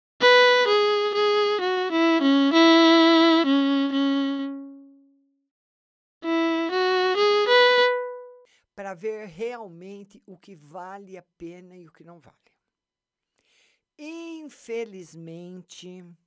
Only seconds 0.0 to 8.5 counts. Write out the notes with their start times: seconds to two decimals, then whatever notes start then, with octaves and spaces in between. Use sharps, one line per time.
0.22 B4
0.68 G#4
1.14 G#4
1.61 F#4
1.92 E4
2.22 C#4
2.53 E4
3.47 C#4
3.93 C#4
6.25 E4
6.71 F#4
7.17 G#4
7.48 B4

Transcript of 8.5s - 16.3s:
para ver realmente o que vale a pena e o que não vale. Infelizmente,